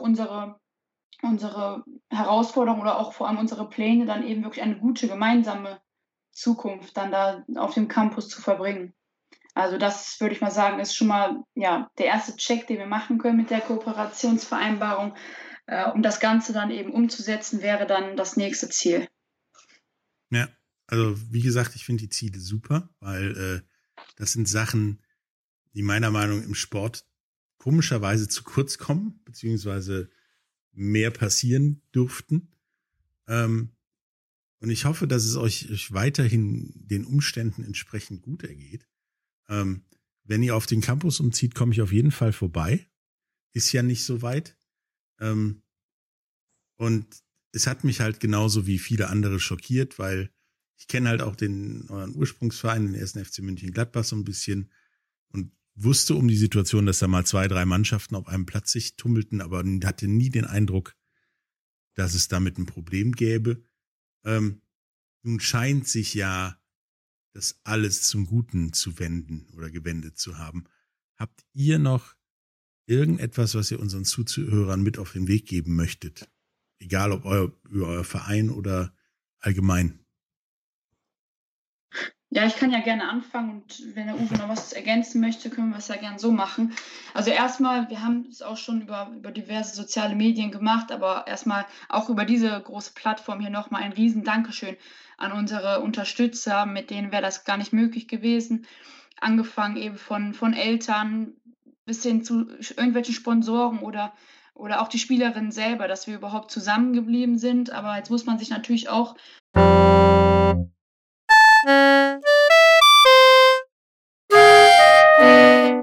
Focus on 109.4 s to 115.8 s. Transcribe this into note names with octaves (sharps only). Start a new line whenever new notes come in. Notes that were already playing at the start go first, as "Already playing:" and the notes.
F2 G3
A5
C#4
D5
E5
D6
C5
G#4 F5 G5
D#5
B3 D4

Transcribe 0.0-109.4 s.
unsere unsere Herausforderung oder auch vor allem unsere Pläne, dann eben wirklich eine gute gemeinsame Zukunft dann da auf dem Campus zu verbringen. Also das würde ich mal sagen, ist schon mal ja der erste Check, den wir machen können mit der Kooperationsvereinbarung. Äh, um das Ganze dann eben umzusetzen, wäre dann das nächste Ziel. Ja, also wie gesagt, ich finde die Ziele super, weil äh, das sind Sachen, die meiner Meinung nach im Sport komischerweise zu kurz kommen, beziehungsweise mehr passieren durften. Ähm, und ich hoffe, dass es euch, weiterhin den Umständen entsprechend gut ergeht. Ähm, wenn ihr auf den Campus umzieht, komme ich auf jeden Fall vorbei. Ist ja nicht so weit. Ähm, und es hat mich halt genauso wie viele andere schockiert, weil ich kenne halt auch den euren Ursprungsverein, den ersten FC München Gladbach so ein bisschen und wusste um die Situation, dass da mal zwei, drei Mannschaften auf einem Platz sich tummelten, aber hatte nie den Eindruck, dass es damit ein Problem gäbe. Ähm, nun scheint sich ja das alles zum Guten zu wenden oder gewendet zu haben. Habt ihr noch irgendetwas, was ihr unseren Zuhörern mit auf den Weg geben möchtet? Egal ob euer, über euer Verein oder allgemein. Ja, ich kann ja gerne anfangen und wenn der Uwe noch was ergänzen möchte, können wir es ja gerne so machen. Also erstmal, wir haben es auch schon über, über diverse soziale Medien gemacht, aber erstmal auch über diese große Plattform hier nochmal ein riesen Dankeschön an unsere Unterstützer, mit denen wäre das gar nicht möglich gewesen. Angefangen eben von, von Eltern bis hin zu irgendwelchen Sponsoren oder, oder auch die Spielerinnen selber, dass wir überhaupt zusammengeblieben sind. Aber jetzt muss man sich natürlich auch